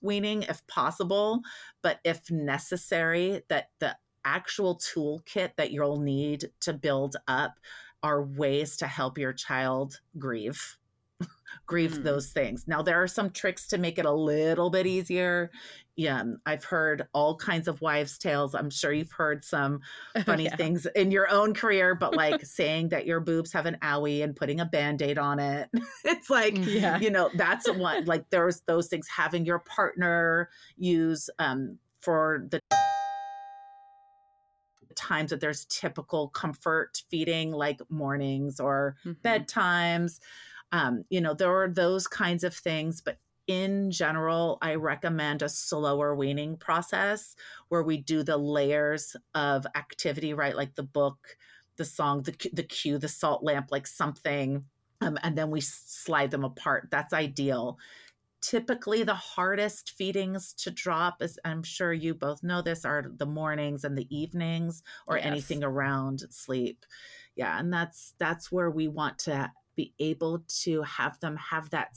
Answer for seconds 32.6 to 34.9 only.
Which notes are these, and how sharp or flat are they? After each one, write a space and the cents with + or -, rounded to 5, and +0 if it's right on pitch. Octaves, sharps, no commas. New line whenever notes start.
D#5 +0 G5 +30